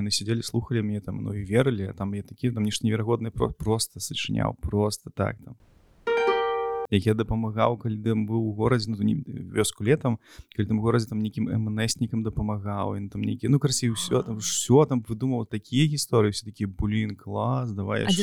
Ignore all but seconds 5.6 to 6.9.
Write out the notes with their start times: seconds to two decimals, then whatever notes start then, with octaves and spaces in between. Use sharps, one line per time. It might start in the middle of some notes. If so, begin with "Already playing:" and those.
6.07 A#4
6.17 G5
6.27 G4